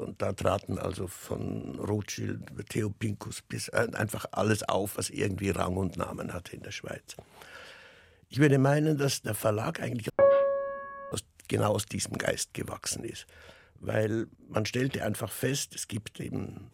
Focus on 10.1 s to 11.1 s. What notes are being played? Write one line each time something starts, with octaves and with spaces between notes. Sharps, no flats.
C#5